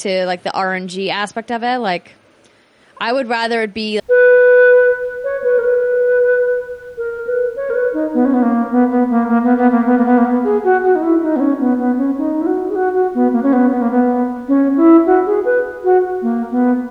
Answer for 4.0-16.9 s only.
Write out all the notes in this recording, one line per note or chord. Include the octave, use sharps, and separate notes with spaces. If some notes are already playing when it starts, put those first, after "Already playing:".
B4
C#5
B4
A#4
B4
A#4
B4
C#5
A#4
B4
D#4
B3
C#4
B3
A#3
B3
B3
A#3
A#3
B3
B3
A#3
B3
A#3
B3
A#3
B3
G#4
F#4
F#4
D#4
E4
D#4
B3
C#4
B3
B3
C#4
D#4
E4
F#4
G#4
F#4
F#4
B3
A#3
C#4
B3
B3
A#3
B3
C#4
E4
F#4
G#4
B4
F#4
A#3
B3